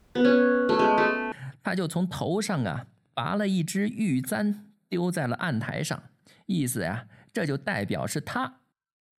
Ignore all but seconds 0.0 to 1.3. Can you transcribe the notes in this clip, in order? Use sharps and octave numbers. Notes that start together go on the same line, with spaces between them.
B3
C#4
A3
G#3
A3